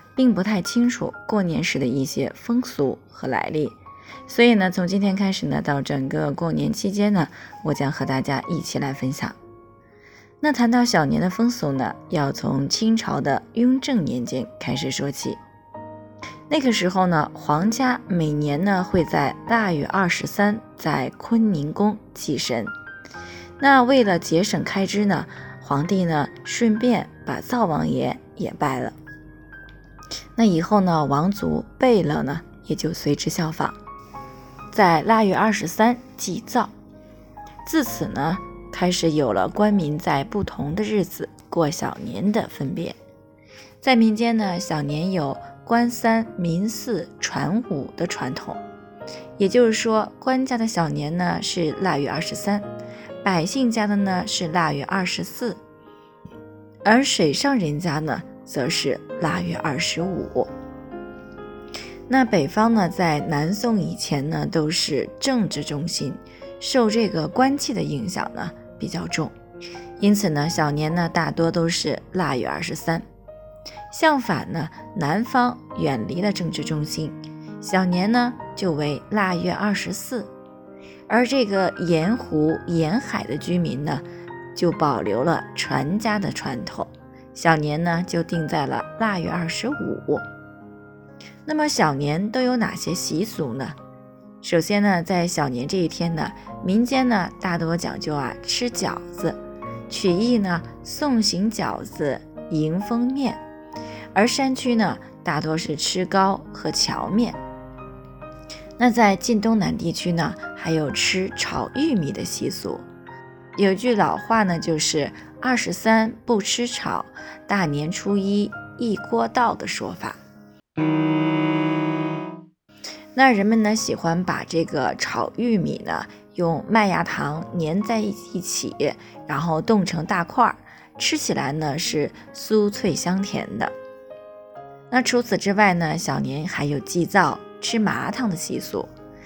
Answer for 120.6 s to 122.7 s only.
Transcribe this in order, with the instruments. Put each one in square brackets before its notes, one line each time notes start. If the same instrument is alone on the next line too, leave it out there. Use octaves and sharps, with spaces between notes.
[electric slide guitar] D#3 [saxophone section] E3 F#3 D#4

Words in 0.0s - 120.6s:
并不太清楚过年时的一些风俗和来历。所以呢，从今天开始呢，到整个过年期间呢，我将和大家一起来分享。那谈到小年的风俗呢，要从清朝的雍正年间开始说起。那个时候呢，皇家每年呢会在腊月二十三在坤宁宫祭神。那为了节省开支呢，皇帝呢顺便把灶王爷也拜了。那以后呢，王族贝勒呢也就随之效仿，在腊月二十三祭灶。自此呢，开始有了官民在不同的日子过小年的分别。在民间呢，小年有。官三民四传五的传统，也就是说，官家的小年呢是腊月二十三，百姓家的呢是腊月二十四，而水上人家呢则是腊月二十五。那北方呢，在南宋以前呢都是政治中心，受这个官气的影响呢比较重，因此呢小年呢大多都是腊月二十三。相反呢，南方远离了政治中心，小年呢就为腊月二十四，而这个沿湖沿海的居民呢，就保留了传家的传统，小年呢就定在了腊月二十五。那么小年都有哪些习俗呢？首先呢，在小年这一天呢，民间呢大多讲究啊吃饺子，取意呢送行饺子迎丰面。而山区呢，大多是吃糕和荞面。那在晋东南地区呢，还有吃炒玉米的习俗。有句老话呢，就是“二十三不吃炒，大年初一一锅倒”的说法。